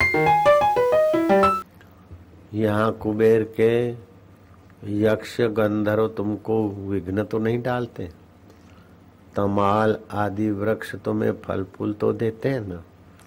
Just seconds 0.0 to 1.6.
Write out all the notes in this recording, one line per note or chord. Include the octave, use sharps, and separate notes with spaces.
C7
D#3
G#5
D5
G#5
B4
D#5
E4
G3
E6